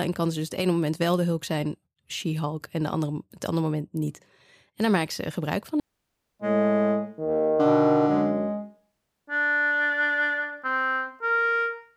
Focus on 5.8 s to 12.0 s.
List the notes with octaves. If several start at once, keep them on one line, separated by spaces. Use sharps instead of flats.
A2 G#3
D#2 D#3
B2 D3
F#2 G#3
D4
C4
A#4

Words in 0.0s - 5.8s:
En kan ze dus het ene moment wel de Hulk zijn, She-Hulk. En de andere, het andere moment niet. En daar maakt ze gebruik van.